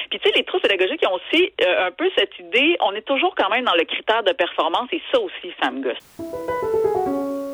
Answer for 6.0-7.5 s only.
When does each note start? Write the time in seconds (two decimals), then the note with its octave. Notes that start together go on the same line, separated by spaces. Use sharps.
6.19 E4
6.33 B4
6.48 B4
6.62 A4
6.74 A4
6.84 G#4
6.95 F#4
7.06 C#4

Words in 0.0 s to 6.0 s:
Puis tu sais, les trousses pédagogiques ils ont aussi euh, un peu cette idée, on est toujours quand même dans le critère de performance et ça aussi, ça me gosse.